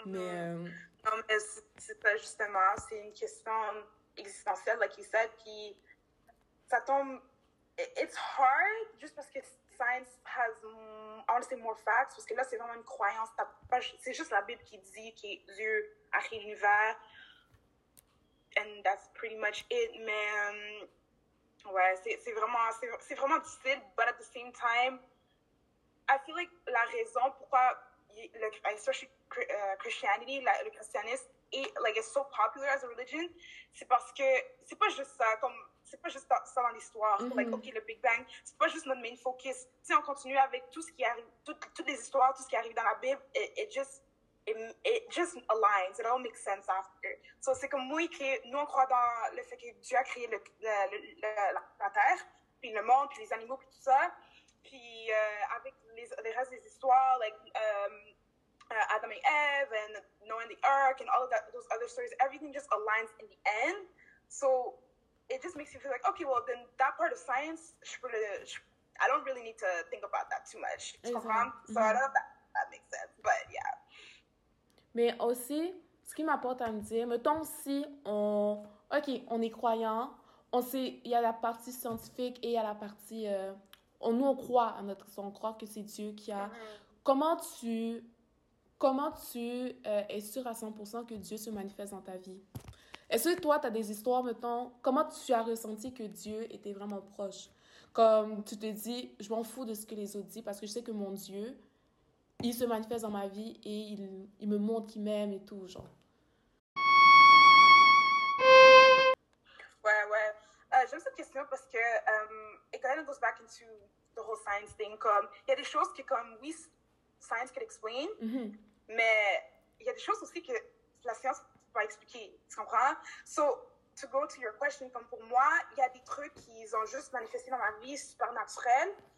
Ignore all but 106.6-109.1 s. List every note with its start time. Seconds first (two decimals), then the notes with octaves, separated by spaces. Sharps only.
106.83 C#6
108.42 C5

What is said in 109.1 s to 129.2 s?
Ouais, ouais. Euh, J'aime cette question parce que um, it kind of goes back into the whole science thing. Comme, il y a des choses que, comme, oui, science can explain, mm-hmm. mais il y a des choses aussi que la science peut pas expliquer. Tu comprends? So, to go to your question, comme pour moi, il y a des trucs qui ont juste manifesté dans ma vie super naturel.